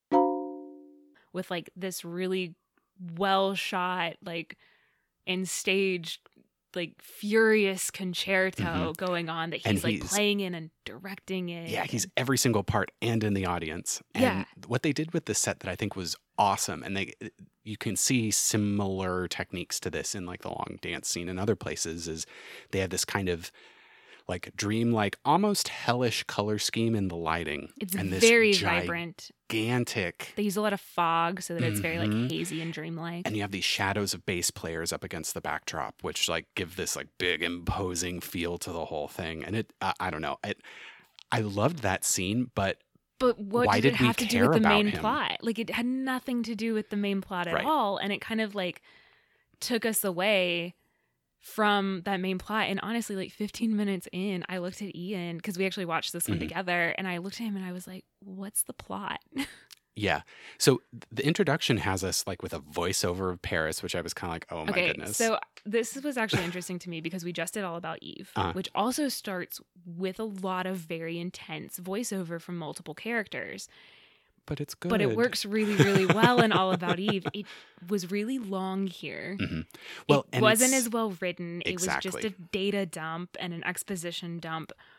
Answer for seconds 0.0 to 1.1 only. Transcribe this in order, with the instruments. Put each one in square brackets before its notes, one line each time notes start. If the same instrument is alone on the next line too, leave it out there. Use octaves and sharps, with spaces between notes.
[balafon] D4 F#4 C5 F5 A#5 B5